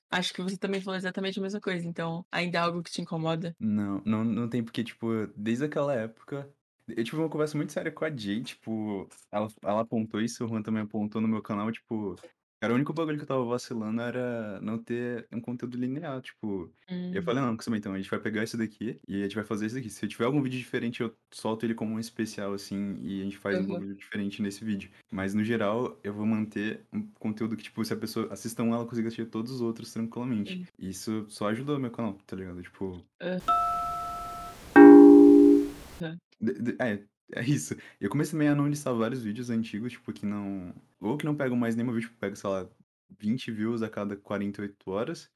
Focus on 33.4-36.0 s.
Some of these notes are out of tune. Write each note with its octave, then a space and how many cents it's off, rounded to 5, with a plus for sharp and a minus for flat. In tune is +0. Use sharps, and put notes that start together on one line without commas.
F5 +0 E6 +0
D4 -30 F4 -40 G#4 -40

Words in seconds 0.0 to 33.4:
acho que você também falou exatamente a mesma coisa. Então, ainda é algo que te incomoda. Não, não, não tem porque, tipo, desde aquela época. Eu tive uma conversa muito séria com a Jay, tipo, ela, ela apontou isso, o Juan também apontou no meu canal, tipo, cara, o único bagulho que eu tava vacilando era não ter um conteúdo linear, tipo. Hum. Eu falei, não, Kusama, então, a gente vai pegar isso daqui e a gente vai fazer isso aqui. Se eu tiver algum vídeo diferente, eu solto ele como um especial, assim, e a gente faz um Uhum. bagulho diferente nesse vídeo. Mas, no geral, eu vou manter um conteúdo que, tipo, se a pessoa assista um, ela consiga assistir todos os outros tranquilamente. Isso só ajudou meu canal, tá ligado? Tipo,